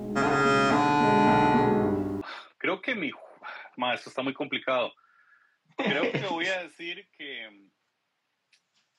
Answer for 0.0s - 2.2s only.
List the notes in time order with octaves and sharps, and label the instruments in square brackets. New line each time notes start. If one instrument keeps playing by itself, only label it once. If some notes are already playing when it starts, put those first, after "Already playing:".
Already playing: [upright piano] B1 B2 G#3
[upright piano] B1 [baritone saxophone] C#3
[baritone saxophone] D3
C#3
[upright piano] B2 G#3
[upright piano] B1 [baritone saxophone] D3
[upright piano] B2 G#3
B1
B2 G#3
G2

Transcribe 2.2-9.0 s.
creo que mi, ma, esto está muy complicado. Creo que voy a decir que